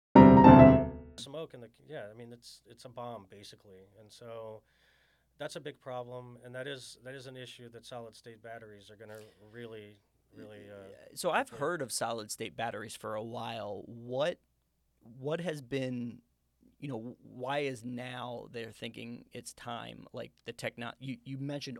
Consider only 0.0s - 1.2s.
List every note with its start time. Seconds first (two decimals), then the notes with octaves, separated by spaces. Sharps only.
0.15 E1 D2 C3 G3 C4 A#5
0.37 A#5
0.44 E1 D2 C3 G3 C4 A5
0.59 E5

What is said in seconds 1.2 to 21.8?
smoke in the yeah i mean it's it's a bomb basically and so that's a big problem and that is that is an issue that solid state batteries are going to really really uh, so I've heard of solid state batteries for a while. What what has been you know why is now they're thinking it's time like the techno you, you mentioned